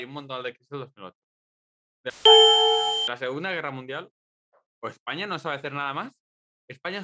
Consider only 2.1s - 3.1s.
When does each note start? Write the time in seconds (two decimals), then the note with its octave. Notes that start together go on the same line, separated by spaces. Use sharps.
2.25 A4 F#5 G#5 G7